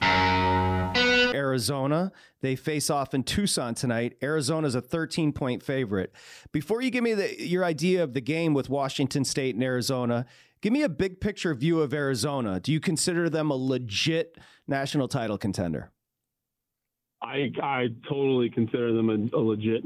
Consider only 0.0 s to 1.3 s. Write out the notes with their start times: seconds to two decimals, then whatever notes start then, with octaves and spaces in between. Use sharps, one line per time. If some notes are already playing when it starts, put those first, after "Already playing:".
0.02 F#2
0.95 B3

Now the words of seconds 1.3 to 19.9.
Arizona. They face off in Tucson tonight. Arizona is a 13 point favorite. Before you give me the, your idea of the game with Washington State and Arizona, give me a big picture view of Arizona. Do you consider them a legit national title contender? I, I totally consider them a, a legit